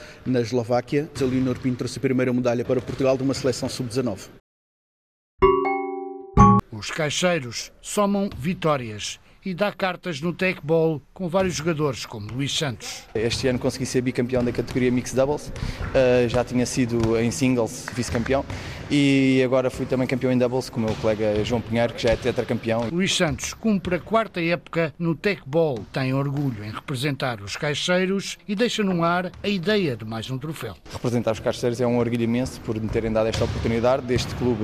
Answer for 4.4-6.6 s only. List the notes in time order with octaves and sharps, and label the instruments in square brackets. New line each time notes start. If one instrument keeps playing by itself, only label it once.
[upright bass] C#4 [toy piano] F#4 G4 B5
[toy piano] G5
[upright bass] A#2 G3 [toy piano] G#4 G#5 C#6